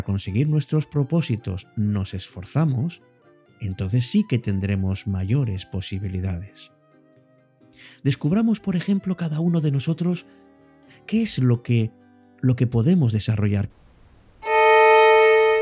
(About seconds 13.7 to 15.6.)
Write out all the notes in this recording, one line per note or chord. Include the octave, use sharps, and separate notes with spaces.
A4 D#5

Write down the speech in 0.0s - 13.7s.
conseguir nuestros propósitos nos esforzamos, entonces sí que tendremos mayores posibilidades. Descubramos, por ejemplo, cada uno de nosotros qué es lo que, lo que podemos desarrollar,